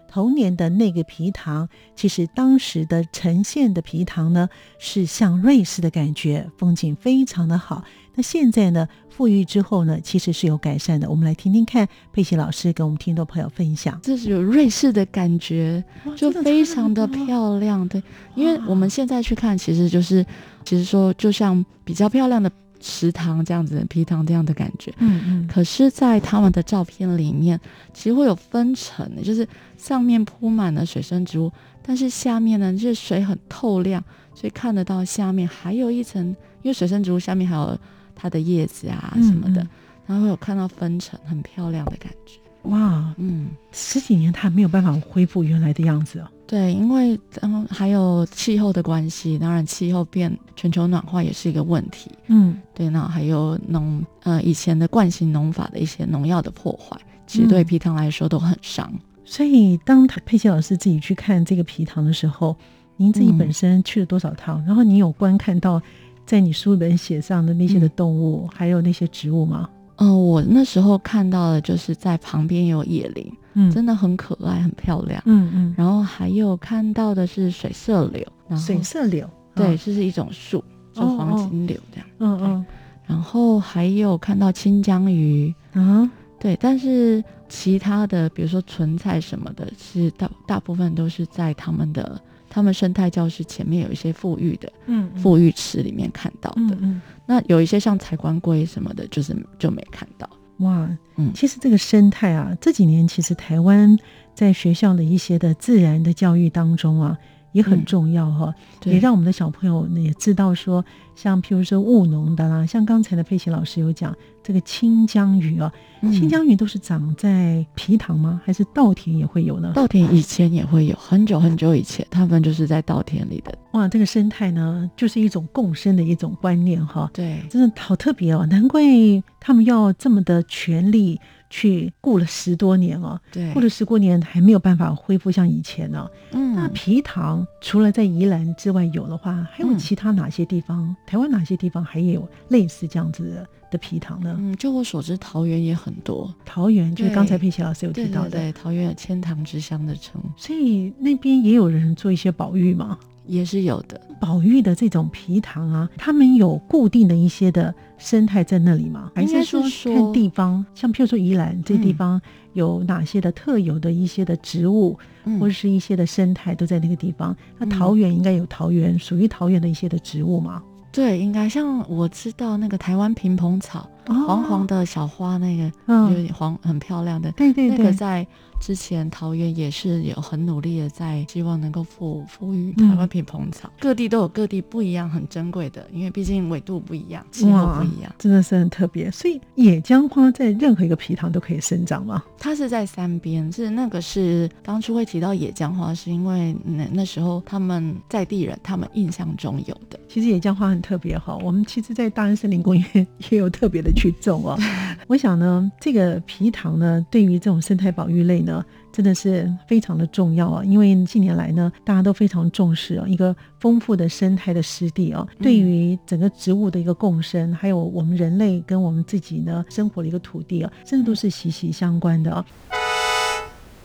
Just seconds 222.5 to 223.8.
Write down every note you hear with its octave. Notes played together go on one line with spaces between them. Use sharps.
G#4 A4 B4 D#5 F#5